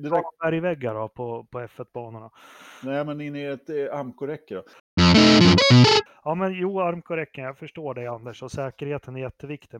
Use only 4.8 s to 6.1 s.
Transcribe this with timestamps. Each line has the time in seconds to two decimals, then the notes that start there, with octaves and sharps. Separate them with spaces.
4.98 F2
5.14 A3 D#4
5.41 F#2 F3
5.58 B4 C#5
5.70 B2
5.84 G#4 A4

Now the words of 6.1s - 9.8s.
Ja, men jo, AMK-räcken, jag förstår det Anders och säkerheten är jätteviktig.